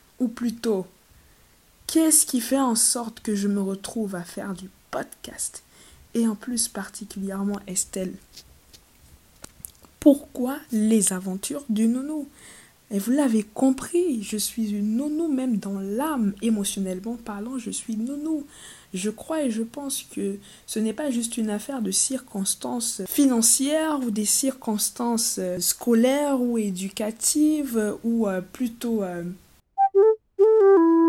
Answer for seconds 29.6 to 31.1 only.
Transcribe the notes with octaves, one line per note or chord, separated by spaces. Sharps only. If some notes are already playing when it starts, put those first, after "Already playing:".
G5
G4
A4
G4
A4
G4
E4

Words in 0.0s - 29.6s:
Ou plutôt, qu'est-ce qui fait en sorte que je me retrouve à faire du podcast Et en plus particulièrement Estelle? Pourquoi les aventures du nounou? Et vous l'avez compris, je suis une nounou, même dans l'âme, émotionnellement parlant, je suis nounou. Je crois et je pense que ce n'est pas juste une affaire de circonstances financières ou des circonstances euh, scolaires ou éducatives ou euh, plutôt euh,